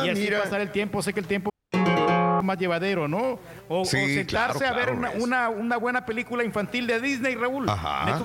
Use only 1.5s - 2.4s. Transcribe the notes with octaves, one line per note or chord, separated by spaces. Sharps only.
F#3 F4 G#4 C#5
F3
D#3
F3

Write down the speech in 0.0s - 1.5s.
y así mira. pasar el tiempo. Sé que el tiempo